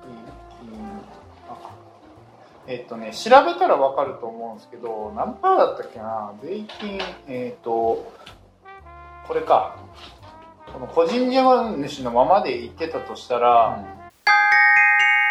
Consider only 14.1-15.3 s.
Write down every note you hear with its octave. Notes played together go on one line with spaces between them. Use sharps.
G#5 D#6 G6 G#6 C7
A#6 C#7
C7 D#7
C#7 F7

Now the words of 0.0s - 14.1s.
あえっ、とね、調べたらわかると思うんですけど、何パーだったっけな、税金、えっ、と、これか、この個人事業主のままで言ってたとしたら、